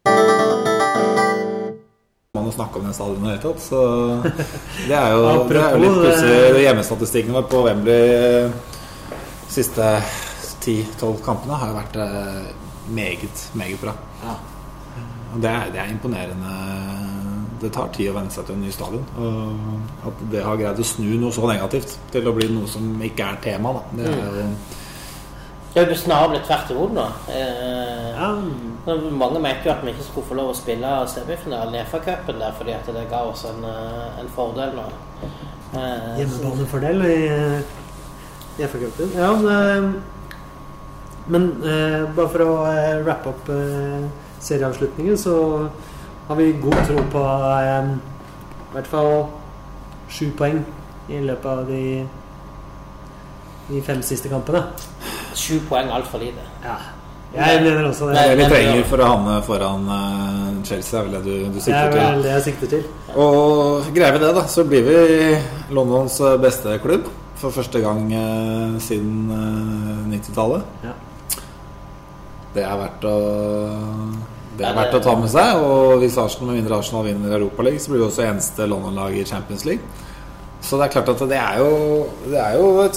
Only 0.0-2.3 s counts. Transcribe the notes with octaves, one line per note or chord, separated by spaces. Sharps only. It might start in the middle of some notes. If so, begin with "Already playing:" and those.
A2 G3 D4 G4
E4 A4
D4 G4
A3 D4
B3
E4 A4
D4 G4
A2 G3 B3
G4 B4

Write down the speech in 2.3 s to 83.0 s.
man å snakke om den stadionet i det hele tatt. Så det er jo, det er jo litt plutselig. Hjemmestatistikken vår på Wembley eh, siste 10-12 kampene har vært eh, meget, meget bra. Ja. Og det er, det er imponerende. Det tar tid å venne seg til en ny stadion. Og at det har greid å snu noe så negativt til å bli noe som ikke er tema, da. Det er jo Det er jo snarere blitt tvert imot nå. Eh, Ja, Mange mente jo at vi ikke skulle få lov å spille semifinalen i FA-cupen der fordi at det ga oss en, eh, en fordel nå. Eh, Hjemmebanefordel i FA-cupen. Ja, men, men eh, bare for å eh, wrappe opp eh, serieavslutningen, så har vi god tro på eh, i hvert fall sju poeng i løpet av de, de fem siste kampene. Sju poeng altfor lite. Ja. Jeg mener også det. det Nei, vi trenger for å havne foran eh, Chelsea, er vel det du, du Det er vel det jeg sikter til. Og greier vi det, da, så blir vi Londons eh, beste klubb for første gang eh, siden eh, 90-tallet. Ja. Det er verdt å det er verdt å ta med seg. Og hvis Arsenal med mindre Arsenal vinner Europaligaen, så blir vi også eneste London-lag i Champions League. Så det er klart at det er jo, det er jo et